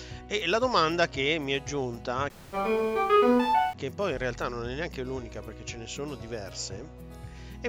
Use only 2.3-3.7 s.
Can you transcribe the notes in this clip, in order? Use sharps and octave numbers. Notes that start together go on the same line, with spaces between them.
G3
A3
A3
G4
G#4
B3
A5
F#5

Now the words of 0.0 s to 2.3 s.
E la domanda che mi è giunta,